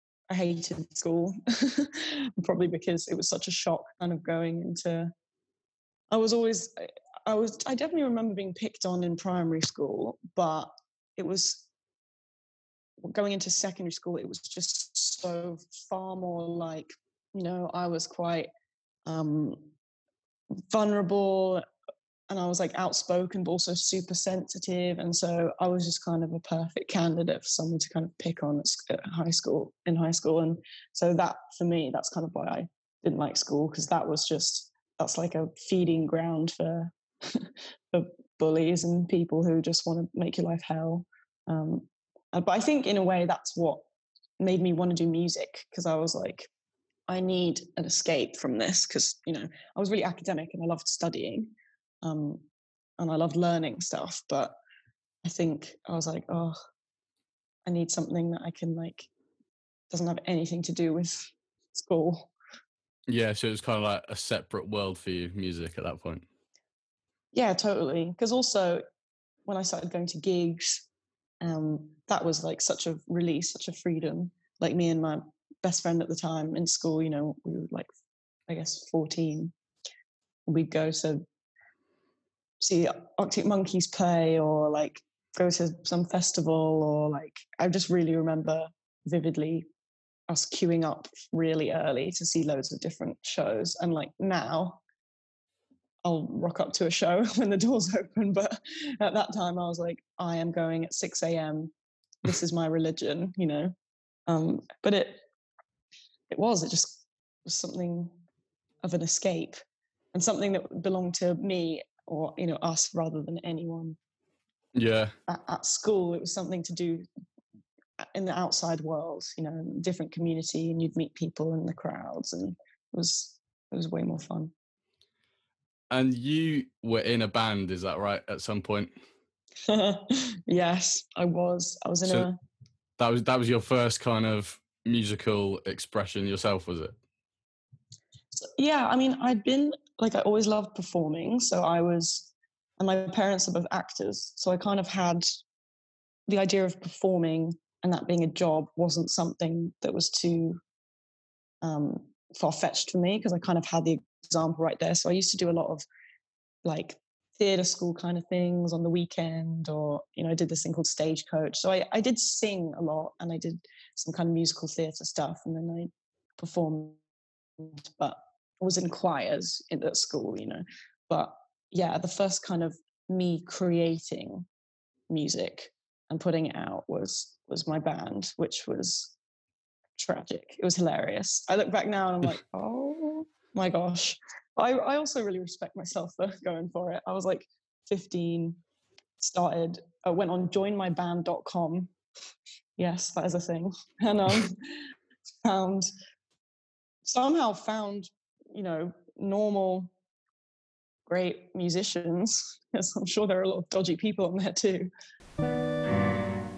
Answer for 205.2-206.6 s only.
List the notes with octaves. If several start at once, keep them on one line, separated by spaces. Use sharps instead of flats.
D#3 B3 D5
G2 A#2 F#3